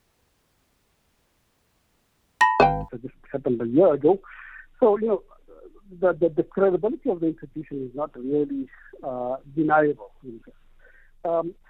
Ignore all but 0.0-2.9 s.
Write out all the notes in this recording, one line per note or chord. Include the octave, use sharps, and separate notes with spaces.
A5 B5 A#6
G#1 B4 F5 G5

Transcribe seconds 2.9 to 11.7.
just happened a year ago. So, you know, the, the, the credibility of the institution is not really uh, deniable. Um,